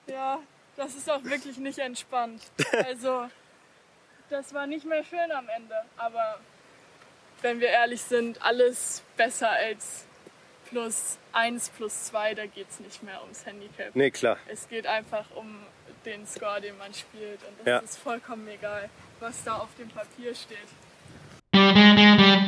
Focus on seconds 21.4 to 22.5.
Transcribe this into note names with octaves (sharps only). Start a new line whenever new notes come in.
G3
G#3
G#3
G3